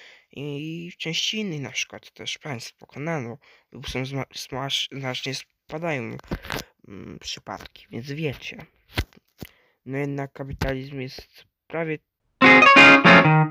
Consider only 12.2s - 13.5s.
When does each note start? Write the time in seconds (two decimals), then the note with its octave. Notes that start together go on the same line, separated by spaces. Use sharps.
12.42 C4 F#4 G#4
12.62 C#5 D#5
12.76 C#4 D#4 F4 G#4
13.05 F3 F#3 A3 C4 C#4 F4
13.25 D#3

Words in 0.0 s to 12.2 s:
I w części innych na przykład też państw pokonano, lub są znacznie spadają mm, przypadki, więc wiecie. No jednak kapitalizm jest prawie